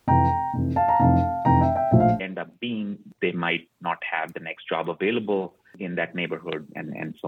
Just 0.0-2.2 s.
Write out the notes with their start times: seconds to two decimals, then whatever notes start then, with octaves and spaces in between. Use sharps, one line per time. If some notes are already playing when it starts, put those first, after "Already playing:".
0.07 F1 F2 E3 G5 A#5
0.53 F1 F2 E3
0.76 F5 A5
0.88 A#5
0.99 F1 F2 E3 F5 A5
1.45 F1 F2 E3 G5 A#5
1.61 E5 G5
1.76 E5 G5
1.91 A#1 A2 F3 E5
2.00 F5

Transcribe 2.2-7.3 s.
end up being. They might not have the next job available in that neighborhood and, and so